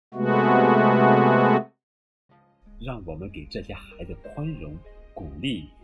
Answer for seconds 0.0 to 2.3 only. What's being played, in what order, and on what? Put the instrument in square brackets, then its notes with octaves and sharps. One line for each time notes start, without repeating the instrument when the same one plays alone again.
[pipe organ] C3 G#3 A3 B3 F#4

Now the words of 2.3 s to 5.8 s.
让我们给这些孩子宽容。鼓励